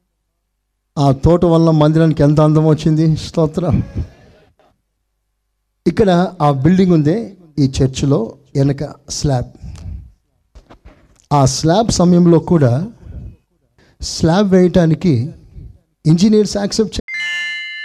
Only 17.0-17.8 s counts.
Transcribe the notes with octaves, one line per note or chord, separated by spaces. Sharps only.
C7
A6
F#7
F7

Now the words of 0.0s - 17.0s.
ఆ తోట వల్ల మందిరానికి ఎంత అందం వచ్చింది? స్తోత్రం. ఇక్కడ ఆ బిల్డింగ్ ఉంది ఈ చర్చిలో వెనక స్లాబ్. ఆ స్లాబ్ సమయంలో కూడా స్లాబ్ వేయటానికి ఇంజనీర్స్ యాక్సెప్ట్